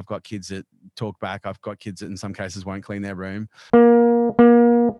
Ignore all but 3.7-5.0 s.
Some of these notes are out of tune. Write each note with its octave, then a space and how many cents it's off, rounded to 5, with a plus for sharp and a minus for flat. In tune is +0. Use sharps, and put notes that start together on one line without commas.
A#3 +20
A#3 +30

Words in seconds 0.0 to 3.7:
I've got kids that talk back. I've got kids that in some cases won't clean their room,